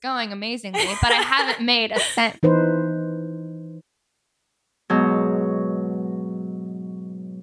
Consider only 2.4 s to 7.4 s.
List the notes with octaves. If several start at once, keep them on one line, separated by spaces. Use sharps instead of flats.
E3 D#4 B4 C5
G#2 B2 F#3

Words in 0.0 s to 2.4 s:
going amazingly, but I haven't made a cent